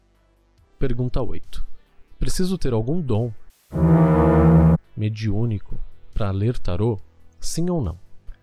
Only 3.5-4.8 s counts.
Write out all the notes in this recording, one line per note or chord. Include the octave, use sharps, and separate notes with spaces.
D#2 E3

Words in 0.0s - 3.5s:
Pergunta 8. Preciso ter algum dom